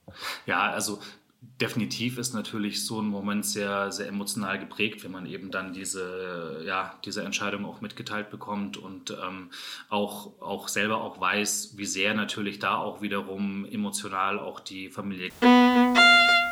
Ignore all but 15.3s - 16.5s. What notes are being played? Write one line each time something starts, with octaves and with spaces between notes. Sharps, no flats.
B3
F5